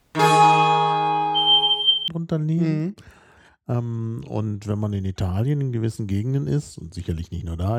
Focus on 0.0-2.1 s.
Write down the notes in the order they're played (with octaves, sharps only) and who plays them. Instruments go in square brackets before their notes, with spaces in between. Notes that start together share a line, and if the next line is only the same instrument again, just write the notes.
[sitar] D#3 G#4
[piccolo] G7